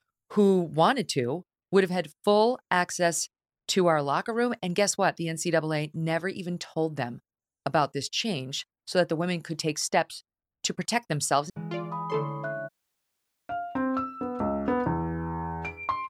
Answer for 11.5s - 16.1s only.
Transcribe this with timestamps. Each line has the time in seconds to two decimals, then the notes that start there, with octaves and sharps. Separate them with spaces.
11.56 E3 G#3
11.71 F4 D5
11.92 G#5 B5 D#6
12.10 D3 A3 E4 A4 C#5 C6
12.44 C#4 E5 F#6
13.49 F5
13.75 C4
13.97 E6
14.21 B3
14.40 C#2
14.68 B3
14.86 E2
15.65 D7
15.89 C6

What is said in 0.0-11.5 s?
who wanted to would have had full access to our locker room. And guess what? The NCAA never even told them about this change so that the women could take steps to protect themselves.